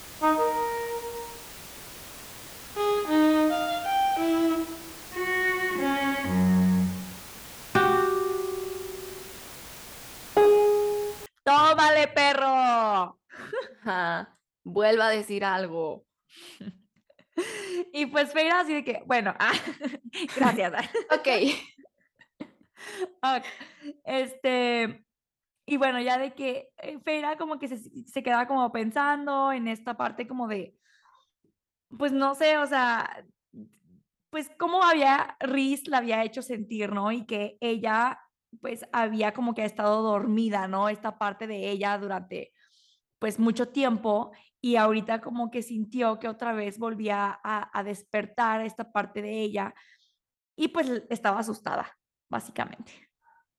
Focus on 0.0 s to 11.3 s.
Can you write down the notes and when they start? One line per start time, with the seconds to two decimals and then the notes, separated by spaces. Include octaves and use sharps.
0.22 D#4
0.39 A#4
2.77 G#4
3.08 D#4
3.50 F5
3.85 G5
4.19 E4
5.15 F#4
5.78 C#4
6.28 F#2
7.75 F#4 G4
10.37 G#4